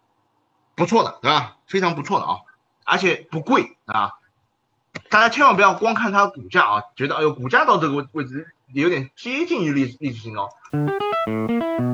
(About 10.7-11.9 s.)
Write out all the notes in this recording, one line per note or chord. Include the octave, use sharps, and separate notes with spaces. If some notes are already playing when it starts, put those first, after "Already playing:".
D3
G4
G#4
E5
A2
A#3
E4
B2